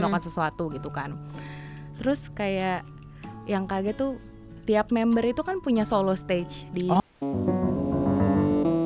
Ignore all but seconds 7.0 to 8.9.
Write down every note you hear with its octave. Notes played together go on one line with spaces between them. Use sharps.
C#3
G2 B2
F#3
G1
G1 C#3
G1
G2
G2 D3
C#3
G1 D3
G1
E3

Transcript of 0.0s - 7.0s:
melakukan sesuatu gitu kan. Terus kayak yang kaget tuh tiap member itu kan punya solo stage di Oh.